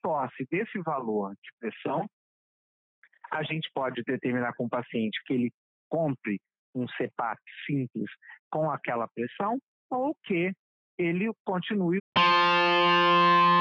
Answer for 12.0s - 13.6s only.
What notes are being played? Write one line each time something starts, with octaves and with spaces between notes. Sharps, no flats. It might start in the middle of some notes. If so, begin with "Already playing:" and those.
F3